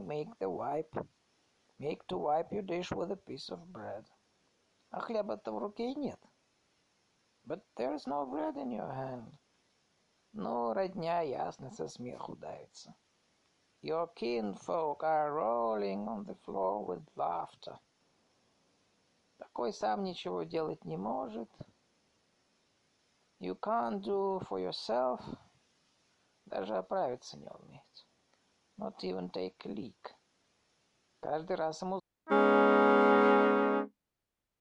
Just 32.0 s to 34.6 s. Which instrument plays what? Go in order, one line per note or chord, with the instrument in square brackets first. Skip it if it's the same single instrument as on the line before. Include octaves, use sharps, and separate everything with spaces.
[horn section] G#3 B3 C#4 D#4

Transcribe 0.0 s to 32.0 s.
make the wipe. Make to wipe your dish with a piece of bread. А хлеба-то в руке и нет. But there's no bread in your hand. Ну, родня ясно со смеху давится. Your kinfolk are rolling on the floor with laughter. Такой сам ничего делать не может. You can't do for yourself. Даже оправиться не умеет. Not even take a leak. Каждый раз ему